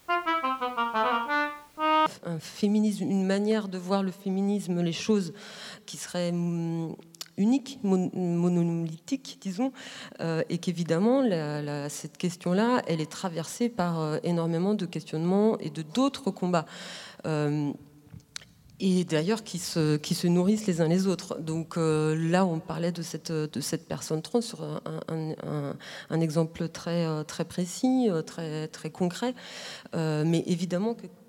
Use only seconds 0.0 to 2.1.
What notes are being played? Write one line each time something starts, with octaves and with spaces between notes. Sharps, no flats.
F4
E4
C4
B3
A#3
A3
B3
A#3
D4
D#4